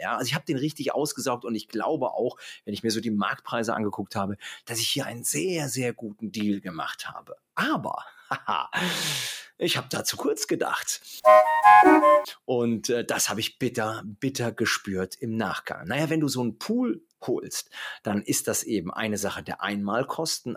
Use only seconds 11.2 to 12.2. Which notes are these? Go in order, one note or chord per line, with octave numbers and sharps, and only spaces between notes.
D#5 F#5 C6
A#5
F#5 G#5 C6
D4 D#4 F#4 F#5
D5 C6